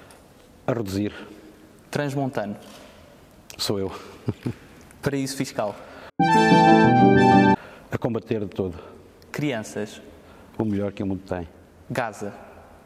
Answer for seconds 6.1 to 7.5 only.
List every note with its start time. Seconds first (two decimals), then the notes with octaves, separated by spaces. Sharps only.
6.19 E3 G5
6.28 A5
6.34 A3 E4 G5
6.51 E3 G5
6.67 A3 E4
6.84 B2
6.99 G3 D4 G4
7.15 B2 A5
7.31 G3 D4 G4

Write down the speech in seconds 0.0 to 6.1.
A reduzir. Transmontano. Sou eu. Paraíso fiscal.